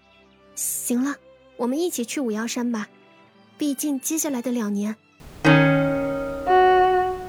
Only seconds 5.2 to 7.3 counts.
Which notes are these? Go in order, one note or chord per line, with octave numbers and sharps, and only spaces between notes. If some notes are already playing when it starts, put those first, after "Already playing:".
D#3 C#4
F#4